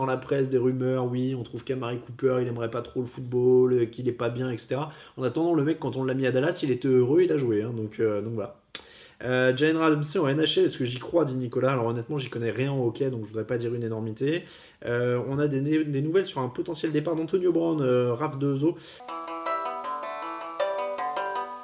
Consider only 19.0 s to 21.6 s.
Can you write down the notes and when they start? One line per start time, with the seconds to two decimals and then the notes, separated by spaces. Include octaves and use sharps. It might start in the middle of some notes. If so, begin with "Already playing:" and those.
Already playing: B3
19.08 E3
19.28 E3
19.46 G3 E5
19.65 B3
19.84 D3
20.03 A3
20.22 E3
20.41 E3
20.59 G3 D5
20.78 B3
20.98 D3
21.16 G3
21.35 B3